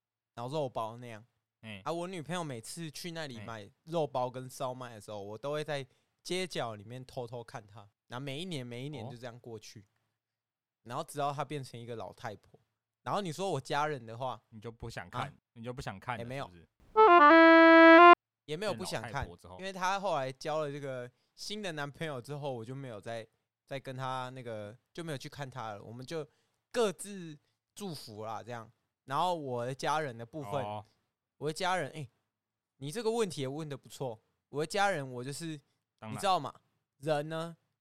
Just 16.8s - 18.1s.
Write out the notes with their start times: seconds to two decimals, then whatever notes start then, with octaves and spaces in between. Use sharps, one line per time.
16.97 A4
17.08 F4
17.19 D4
17.30 E4
17.98 F4